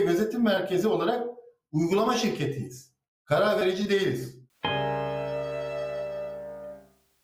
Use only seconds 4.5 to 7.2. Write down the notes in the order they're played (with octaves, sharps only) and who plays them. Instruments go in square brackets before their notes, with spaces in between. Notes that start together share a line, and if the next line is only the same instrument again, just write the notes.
[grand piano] C2 C#3 [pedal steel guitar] A#4 G#5 C6 [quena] D5 [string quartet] E5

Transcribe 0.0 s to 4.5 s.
Gözetim Merkezi olarak uygulama şirketiyiz. Karar verici değiliz.